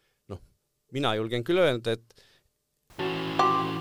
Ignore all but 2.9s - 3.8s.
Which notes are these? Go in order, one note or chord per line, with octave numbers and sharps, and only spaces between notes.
E3 C#4 F#4 A5
F#4 G4 C6 D6